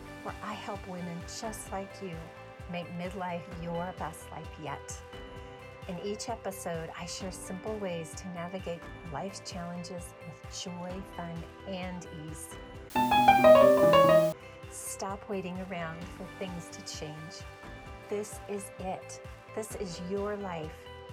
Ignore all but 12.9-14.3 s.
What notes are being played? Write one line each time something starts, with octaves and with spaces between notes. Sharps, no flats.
B2 A5
G#5
B2
G5
B2
D#5
C#5
C3 D5
D5
E3
C#5
E3 D#5